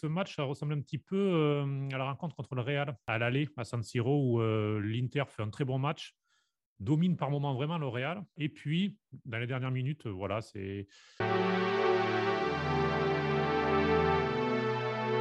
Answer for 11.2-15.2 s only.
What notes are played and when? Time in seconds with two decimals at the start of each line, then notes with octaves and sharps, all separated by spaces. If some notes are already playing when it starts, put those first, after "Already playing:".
Already playing: A2 F#3 A3 F#4 G4
11.37 G4
12.31 E2 D3 A3
13.22 A4
14.15 B2 A3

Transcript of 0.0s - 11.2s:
ce match ressemble un petit peu à la rencontre contre le Real à l'aller à San Siro où l'Inter fait un très bon match, domine par moments vraiment le Real. Et puis dans les dernières minutes, voilà, c'est